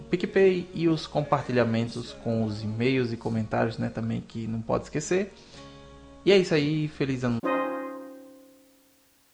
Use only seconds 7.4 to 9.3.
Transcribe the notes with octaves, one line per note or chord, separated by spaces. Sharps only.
C#4 D#4 F4 C5 D#5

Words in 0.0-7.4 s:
PicPay e os compartilhamentos com os e-mails e comentários, né, também que não pode esquecer. E é isso aí, feliz ano